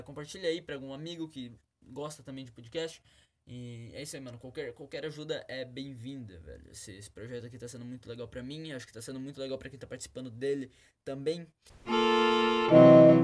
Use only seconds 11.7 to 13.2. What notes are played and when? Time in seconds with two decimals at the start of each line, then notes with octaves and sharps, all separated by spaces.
11.88 A#3 F4 A4
12.71 C3 E3 F#3 C4 D#5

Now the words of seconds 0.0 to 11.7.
compartilha aí pra algum amigo que gosta também de podcast. E é isso aí, mano. Qualquer, qualquer ajuda é bem-vinda, velho. Esse, esse projeto aqui tá sendo muito legal pra mim. Acho que tá sendo muito legal pra quem tá participando dele também.